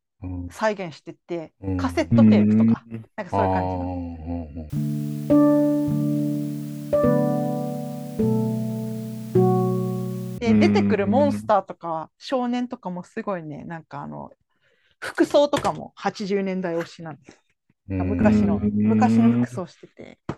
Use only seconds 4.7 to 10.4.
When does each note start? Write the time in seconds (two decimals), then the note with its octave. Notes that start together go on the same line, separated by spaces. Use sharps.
4.73 D3 A3
5.30 D4 D5
5.87 D3 F#3 A3
6.93 D5
7.04 D3 F#3 A3 B3 B4
8.19 B2 F#3 A3 A4
9.35 B2 F#3 A3 F#4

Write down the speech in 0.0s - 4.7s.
うん再現してて、うんカセットテープとか、うんなんかそういう感じの。